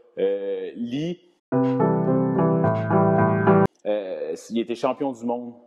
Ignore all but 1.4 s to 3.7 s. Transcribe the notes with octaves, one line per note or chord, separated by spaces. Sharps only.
C3 B4
E3 G3 A4
C3 C5
E3 G3
A2
E3 G3
A2
E3 G3